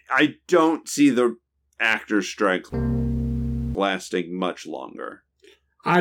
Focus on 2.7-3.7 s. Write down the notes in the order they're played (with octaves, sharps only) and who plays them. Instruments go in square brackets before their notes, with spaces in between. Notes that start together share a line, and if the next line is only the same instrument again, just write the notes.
[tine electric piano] C2 C3 A#3